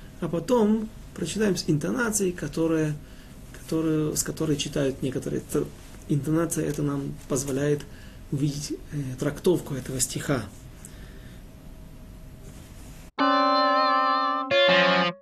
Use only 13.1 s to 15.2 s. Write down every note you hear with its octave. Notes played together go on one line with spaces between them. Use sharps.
C4 C#4 D5
F4 C#5
F#2 F3